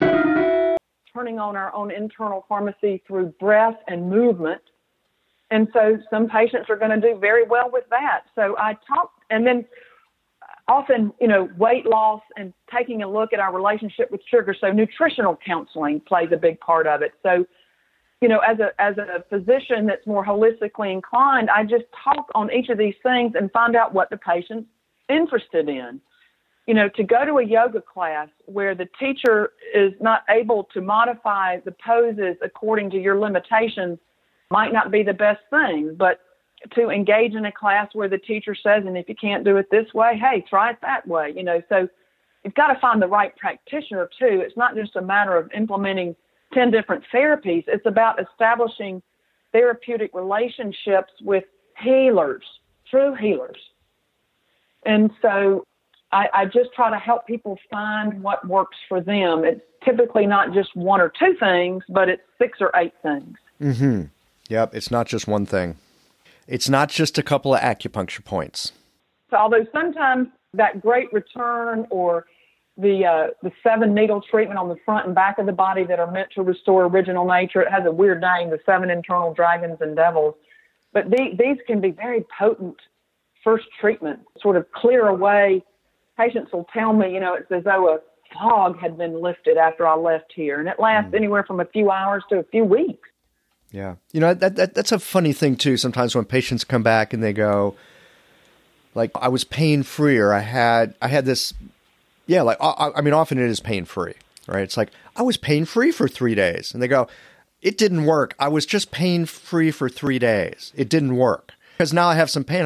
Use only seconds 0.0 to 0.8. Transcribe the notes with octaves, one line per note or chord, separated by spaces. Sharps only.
E4 F#4
D#4 F4
D#4 F4
E4 F#4